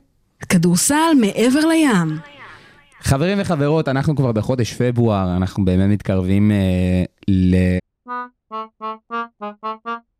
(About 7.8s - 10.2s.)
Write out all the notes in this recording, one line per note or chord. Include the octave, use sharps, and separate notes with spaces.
B3
A3
A3
A#3
G#3
A3
A#3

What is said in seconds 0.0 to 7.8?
כדורסל מעבר לים. חברים וחברות, אנחנו כבר בחודש פברואר, אנחנו באמת מתקרבים אה,